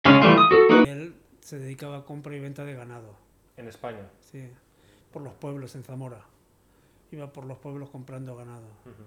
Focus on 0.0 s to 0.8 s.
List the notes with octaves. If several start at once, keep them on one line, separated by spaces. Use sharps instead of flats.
C#3 G#3 C#4 F5
E3 G3 A3 F4
D#6
F#4 A4
A#3 D#4 E4 F#4 B4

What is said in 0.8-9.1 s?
él se dedicaba a compra y venta de ganado. ¿En España? Sí, por los pueblos, en Zamora. Iba por los pueblos comprando ganado.